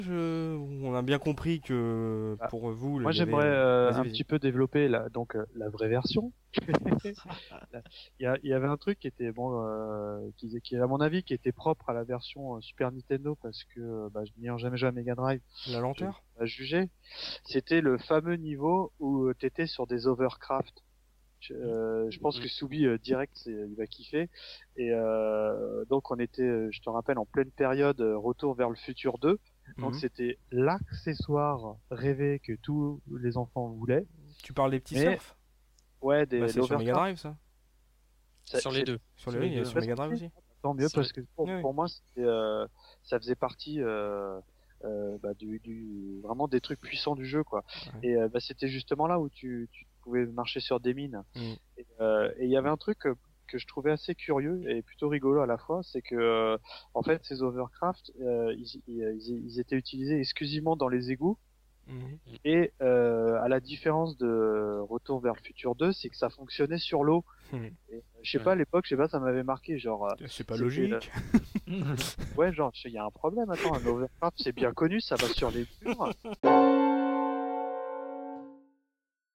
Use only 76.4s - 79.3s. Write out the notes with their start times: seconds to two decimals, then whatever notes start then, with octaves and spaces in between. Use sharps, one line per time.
76.43 C#4 A#4 C5 C#5 F#5 A5